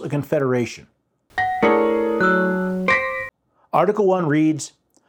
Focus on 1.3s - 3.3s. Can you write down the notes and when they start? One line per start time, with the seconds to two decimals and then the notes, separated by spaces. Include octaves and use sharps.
1.38 F#5 A#6
1.63 A3 D4 E4 G#4 A#4 C#5 C#7
2.21 F#3 E6 F#6
2.88 C5 D6 A#6 B6 D7